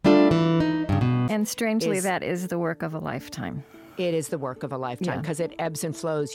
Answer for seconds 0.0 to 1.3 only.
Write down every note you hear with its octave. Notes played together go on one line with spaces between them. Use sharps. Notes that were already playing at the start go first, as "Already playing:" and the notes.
G3 A3 D4 F4 A4
E3
D#4
G2 C#3
B2